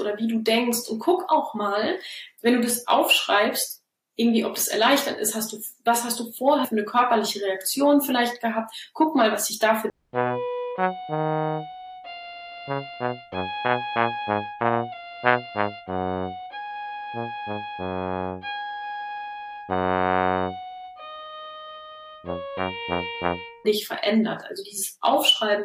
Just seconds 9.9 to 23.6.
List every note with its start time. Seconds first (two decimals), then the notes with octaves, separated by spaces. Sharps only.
10.14 B2 B4
10.77 F#3 F#5
11.10 D#3
12.05 F5
12.68 C#3
13.00 B2
13.32 F#2 G#5
13.65 B2
13.96 A#2
14.28 G#2
14.60 A#2 F#5
14.92 F5
15.24 B2
15.55 G#2
15.88 F#2 F#5
16.51 G#5
17.15 A#2
17.47 G#2
17.79 F#2
18.42 G#5
19.70 F#2 F#5
20.98 D#5
22.25 F2 C#5
22.57 F#2 A#4
22.89 F2
23.22 F2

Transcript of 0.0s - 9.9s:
oder wie du denkst und guck auch mal, wenn du das aufschreibst, irgendwie, ob das erleichtert ist, hast du, was hast du vorher für eine körperliche Reaktion vielleicht gehabt? Guck mal, was sich da für